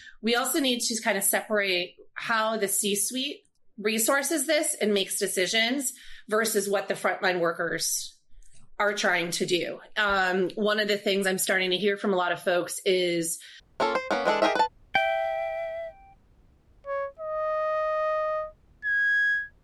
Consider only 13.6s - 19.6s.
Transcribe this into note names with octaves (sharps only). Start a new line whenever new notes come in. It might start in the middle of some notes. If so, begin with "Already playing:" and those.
A#3 C#4 F4 A4
C5
A#3 B3 C#4
E3 G#3 D4 A4
G4 G#4 A#4 D#5 E5
B4 A5
E5 G5
C#5
D#5
G#6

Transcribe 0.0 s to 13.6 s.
we also need to kind of separate how the C suite resources this and makes decisions versus what the frontline workers are trying to do. Um, one of the things I'm starting to hear from a lot of folks is,